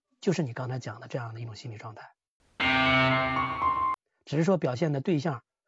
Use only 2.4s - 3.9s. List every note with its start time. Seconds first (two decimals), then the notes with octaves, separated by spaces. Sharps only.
2.61 C3 C7
2.86 C#7
3.11 C7
3.36 C#6
3.62 C6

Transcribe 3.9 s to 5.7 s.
只是说表现的对象、